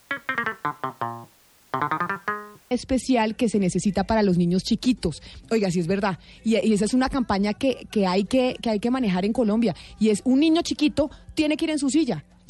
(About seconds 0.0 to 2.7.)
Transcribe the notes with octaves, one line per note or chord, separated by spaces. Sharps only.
C#4
C4
A#3
A3
D3
C3
A#2
C3
D3
D#3
F3
G3
G#3